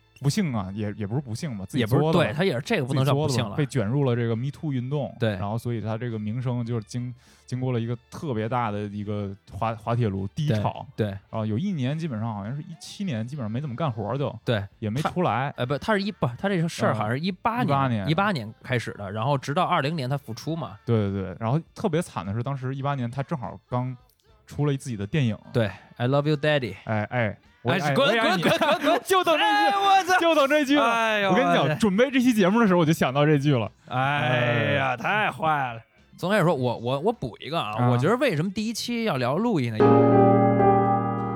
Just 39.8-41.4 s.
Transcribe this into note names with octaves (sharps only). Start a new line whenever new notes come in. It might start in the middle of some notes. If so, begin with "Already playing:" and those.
Already playing: A#2 G3 C#4 G#4
G4
G4